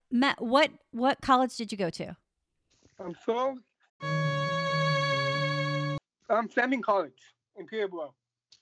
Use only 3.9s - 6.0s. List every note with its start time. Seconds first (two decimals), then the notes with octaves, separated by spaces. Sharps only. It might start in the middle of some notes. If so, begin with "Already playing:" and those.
4.02 D#3 C#5
4.24 D3
4.46 E3
4.68 D#3
4.90 D3
5.12 C#3
5.33 D3